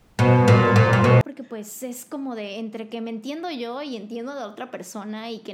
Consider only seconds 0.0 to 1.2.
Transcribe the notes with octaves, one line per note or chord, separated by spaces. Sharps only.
B2
A#2
A#2
A#2
B2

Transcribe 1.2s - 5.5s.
Porque pues es como de entre que me entiendo yo y entiendo de otra persona y que